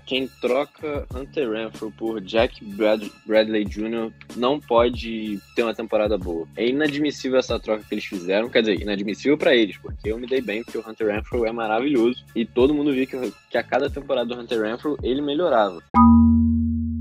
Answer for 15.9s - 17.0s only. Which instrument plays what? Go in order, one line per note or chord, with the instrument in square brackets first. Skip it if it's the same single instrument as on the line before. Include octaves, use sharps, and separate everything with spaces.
[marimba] E2 A#3 B5 D#6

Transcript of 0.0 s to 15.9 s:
Quem troca Hunter Renfrew por Jack Brad, Bradley Jr. não pode ter uma temporada boa. É inadmissível essa troca que eles fizeram. Quer dizer, inadmissível para eles, porque eu me dei bem, porque o Hunter Renfrew é maravilhoso. E todo mundo viu que, que a cada temporada do Hunter Renfrew ele melhorava.